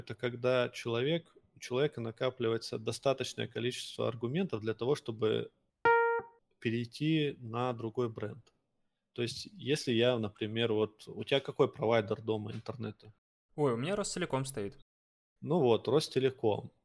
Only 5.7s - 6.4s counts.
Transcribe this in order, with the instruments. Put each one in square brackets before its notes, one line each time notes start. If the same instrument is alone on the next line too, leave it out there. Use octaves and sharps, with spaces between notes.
[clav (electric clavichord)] A#4